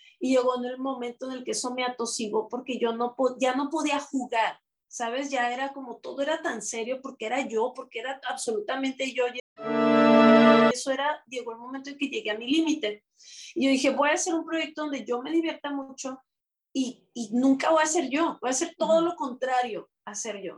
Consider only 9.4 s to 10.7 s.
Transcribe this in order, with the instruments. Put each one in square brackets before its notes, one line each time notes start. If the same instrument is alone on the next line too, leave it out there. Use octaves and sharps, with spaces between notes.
[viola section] D3 A#3 D4 E5